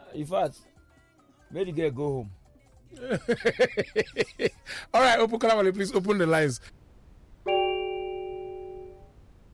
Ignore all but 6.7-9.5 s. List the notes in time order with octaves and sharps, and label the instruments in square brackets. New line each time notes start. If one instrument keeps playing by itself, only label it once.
[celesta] F#4 G#4 D5 G5 D7 F7